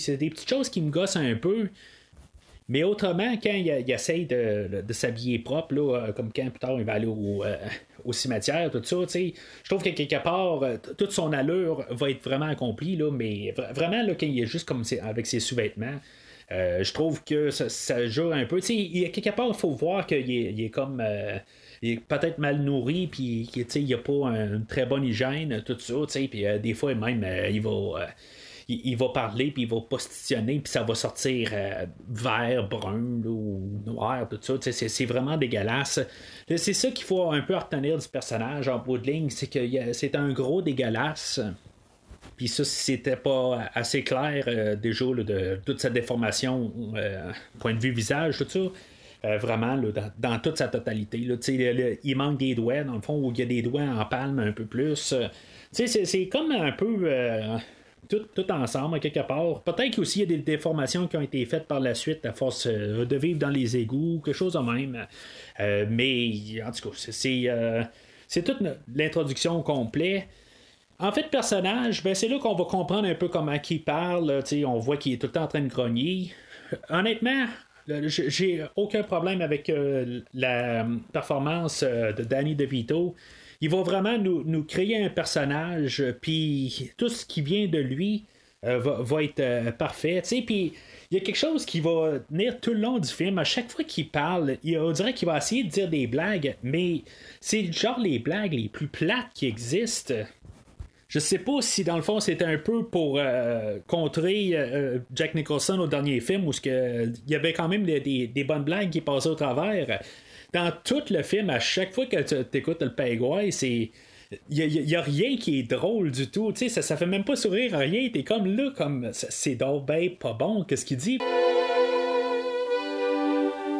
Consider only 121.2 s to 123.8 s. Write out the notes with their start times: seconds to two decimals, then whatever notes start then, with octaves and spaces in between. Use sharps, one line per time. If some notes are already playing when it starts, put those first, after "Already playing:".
Already playing: C4 F4 A4 B4
122.67 D4 G4 B4
122.99 B4